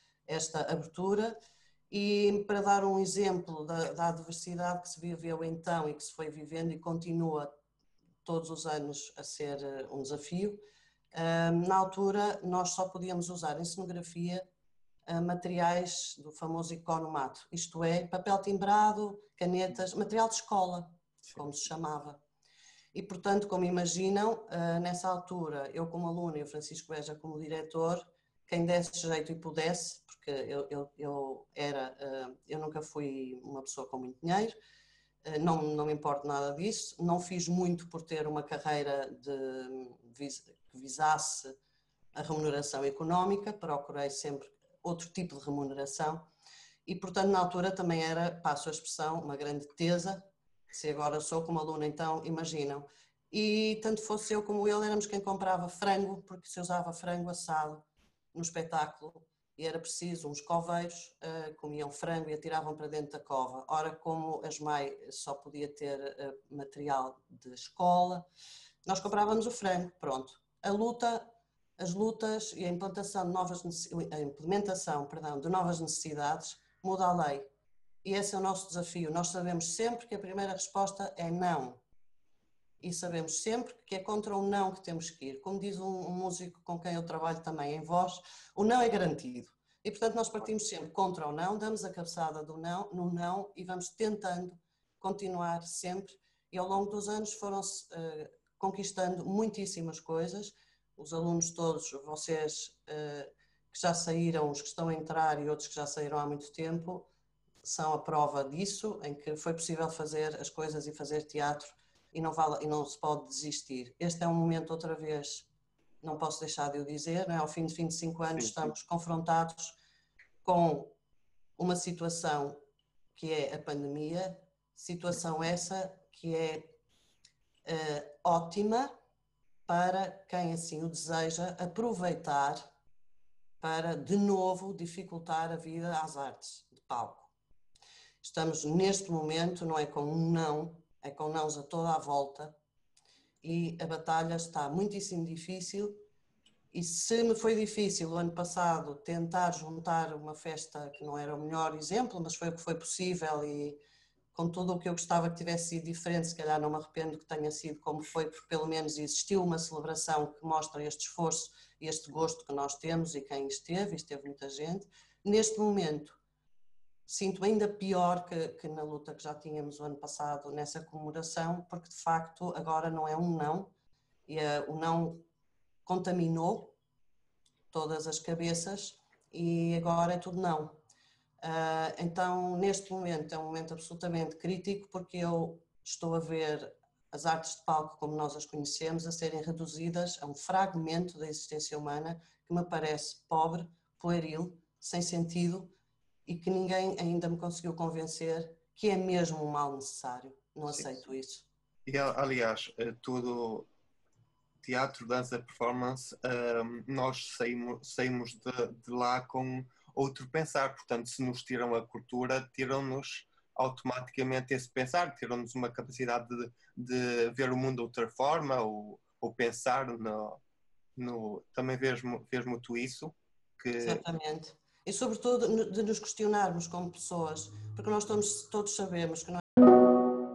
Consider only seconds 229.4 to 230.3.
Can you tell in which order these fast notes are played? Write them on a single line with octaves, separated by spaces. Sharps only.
B3 D#5 F#4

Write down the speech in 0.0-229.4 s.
esta abertura e para dar um exemplo da, da adversidade que se viveu então e que se foi vivendo e continua todos os anos a ser eh, um desafio, na altura nós só podíamos usar em cenografia materiais do famoso economato, isto é, papel timbrado, canetas, material de escola, Sim. como se chamava. E, portanto, como imaginam, nessa altura, eu como aluna e o Francisco Beja como diretor, quem desse jeito e pudesse, porque eu, eu, eu era, eu nunca fui uma pessoa com muito dinheiro, não, não me importo nada disso, não fiz muito por ter uma carreira de, que visasse a remuneração económica, procurei sempre outro tipo de remuneração. E, portanto, na altura também era, passo a expressão, uma grande tesa, se agora sou como aluna, então imaginam. E tanto fosse eu como ele, éramos quem comprava frango, porque se usava frango assado no espetáculo e era preciso uns coveiros, uh, comiam frango e atiravam para dentro da cova. Ora, como a SMAI só podia ter uh, material de escola, nós comprávamos o frango, pronto. A luta as lutas e a implantação de novas a implementação, perdão, de novas necessidades muda a lei. E esse é o nosso desafio. Nós sabemos sempre que a primeira resposta é não. E sabemos sempre que é contra o não que temos que ir. Como diz um, músico com quem eu trabalho também em voz, o não é garantido. E portanto nós partimos sempre contra o não, damos a cabeçada do não, no não e vamos tentando continuar sempre. E ao longo dos anos foram-se uh, conquistando muitíssimas coisas os alunos todos, vocês eh, que já saíram, os que estão a entrar e outros que já saíram há muito tempo, são a prova disso, em que foi possível fazer as coisas e fazer teatro e não, vale, e não se pode desistir. Este é um momento, outra vez, não posso deixar de o dizer, não é? ao fim de 25 anos estamos confrontados com uma situação que é a pandemia, situação essa que é uh, ótima, para quem assim o deseja aproveitar para de novo dificultar a vida às artes de palco. Estamos neste momento, não é com um não, é com nãos a toda a volta e a batalha está muitíssimo difícil. E se me foi difícil o ano passado tentar juntar uma festa que não era o melhor exemplo, mas foi o que foi possível e com tudo o que eu gostava que tivesse sido diferente, se calhar não me arrependo que tenha sido como foi, porque pelo menos existiu uma celebração que mostra este esforço e este gosto que nós temos e quem esteve, esteve muita gente. Neste momento, sinto ainda pior que, que na luta que já tínhamos o ano passado nessa comemoração, porque de facto agora não é um não, e uh, o não contaminou todas as cabeças e agora é tudo não. Uh, então, neste momento, é um momento absolutamente crítico porque eu estou a ver as artes de palco como nós as conhecemos a serem reduzidas a um fragmento da existência humana que me parece pobre, pueril, sem sentido e que ninguém ainda me conseguiu convencer que é mesmo um mal necessário. Não Sim. aceito isso. E, aliás, eh, tudo teatro, dança, performance, ah, nós saímos, saímos de, de lá com outro pensar. Portanto, se nos tiram a cultura, tiram-nos automaticamente esse pensar, tiram-nos uma capacidade de, de, ver o mundo de outra forma ou, ou pensar no, no também vês, vês muito isso que... exatamente e sobretudo de nos questionarmos como pessoas porque nós todos, todos sabemos que não